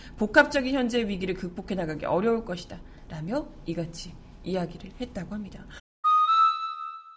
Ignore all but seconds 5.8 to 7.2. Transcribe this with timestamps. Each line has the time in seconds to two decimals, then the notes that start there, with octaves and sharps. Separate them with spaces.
6.04 D#6
6.27 E6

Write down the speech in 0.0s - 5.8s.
복합적인 현재의 위기를 극복해 나가기 어려울 것이다. 라며 이같이 이야기를 했다고 합니다.